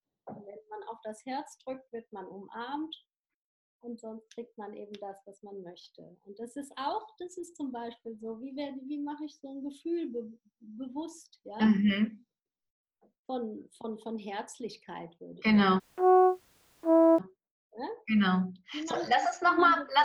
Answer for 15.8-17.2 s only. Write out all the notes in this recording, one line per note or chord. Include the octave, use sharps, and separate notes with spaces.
F#4
E4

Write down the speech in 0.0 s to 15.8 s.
Und wenn man auf das Herz drückt, wird man umarmt und sonst kriegt man eben das, was man möchte. Und das ist auch, das ist zum Beispiel so, wie, werde, wie mache ich so ein Gefühl be bewusst, ja? Mhm. Von, von, von Herzlichkeit, würde ich genau.